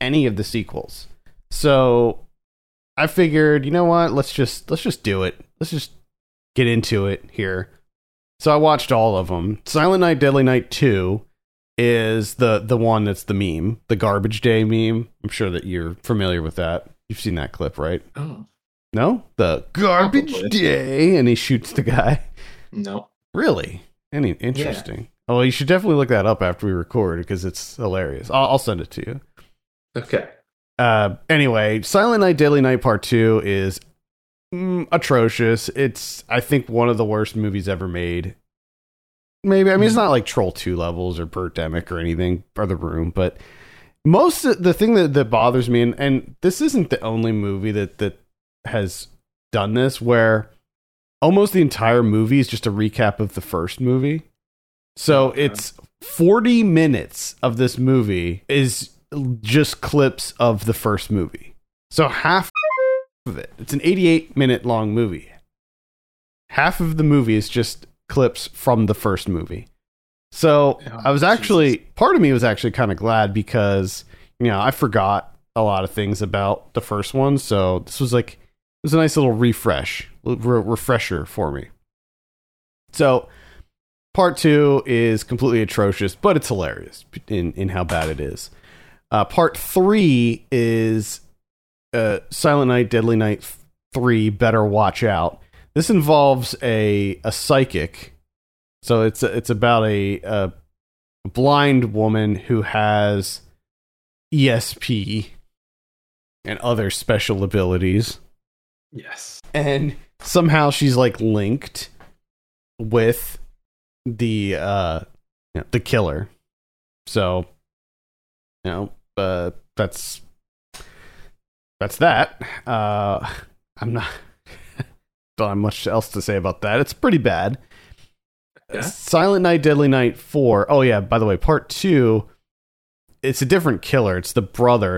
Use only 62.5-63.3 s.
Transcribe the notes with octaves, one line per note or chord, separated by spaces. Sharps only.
D#6
D#5
C6
C5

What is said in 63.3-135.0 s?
of it, it's an 88 minute long movie. Half of the movie is just clips from the first movie. So Oh, I was actually, part of me was actually kind of glad because, you know, I forgot a lot of things about the first one. So this was like, it was a nice little refresh, re- refresher for me. So part two is completely atrocious, but it's hilarious in, in how bad it is. Uh, part three is uh, Silent Night, Deadly Night 3, Better Watch Out. This involves a, a psychic. So it's, it's about a, a blind woman who has ESP and other special abilities Yes. and somehow she's like linked with the uh you know, the killer so you know uh that's that's that uh i'm not don't have much else to say about that it's pretty bad Yeah. silent night deadly night 4 oh yeah by the way part 2 it's a different killer. It's the brother.